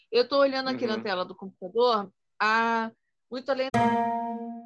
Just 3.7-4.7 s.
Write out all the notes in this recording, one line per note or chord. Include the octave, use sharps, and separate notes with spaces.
A#3